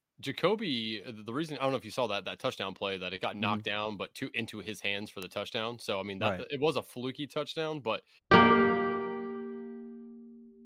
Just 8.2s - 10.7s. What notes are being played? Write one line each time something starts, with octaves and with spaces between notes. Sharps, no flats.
A#3 G4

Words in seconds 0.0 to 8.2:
Jakobi, the reason I don't know if you saw that that touchdown play that it got knocked mm-hmm. down, but to into his hands for the touchdown. So I mean that right. it was a fluky touchdown, but